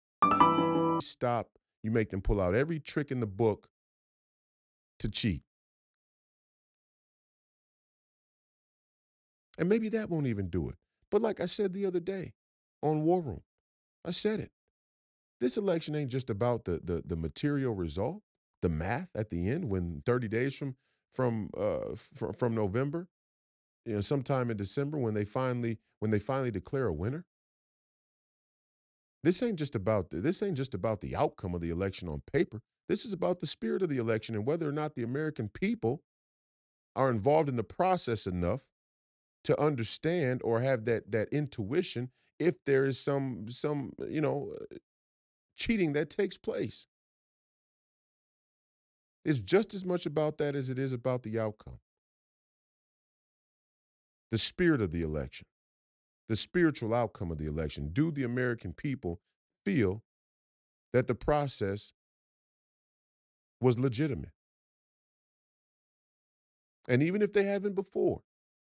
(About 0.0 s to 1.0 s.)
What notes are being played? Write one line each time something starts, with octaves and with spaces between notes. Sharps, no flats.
G2 D6
E6
E3 B5 D6
E3
E3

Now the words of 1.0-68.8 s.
stop you make them pull out every trick in the book to cheat. And maybe that won't even do it. But like I said the other day on War Room, I said it. This election ain't just about the the, the material result, the math at the end when 30 days from from uh from, from November, you know, sometime in December when they finally when they finally declare a winner. This ain't just about the, this ain't just about the outcome of the election on paper. This is about the spirit of the election and whether or not the American people are involved in the process enough to understand or have that that intuition if there is some some you know uh, cheating that takes place. It's just as much about that as it is about the outcome. The spirit of the election the spiritual outcome of the election? Do the American people feel that the process was legitimate? And even if they haven't before,